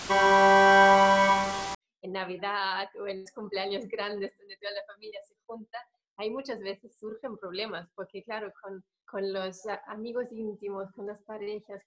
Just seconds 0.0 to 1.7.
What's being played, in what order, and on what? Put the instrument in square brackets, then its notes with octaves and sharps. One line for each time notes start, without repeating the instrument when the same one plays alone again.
[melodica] G3 G4 B5 C#6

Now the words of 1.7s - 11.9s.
en Navidad o en los cumpleaños grandes donde toda la familia se junta, hay muchas veces surgen problemas, porque claro, con, con los amigos íntimos, con las parejas,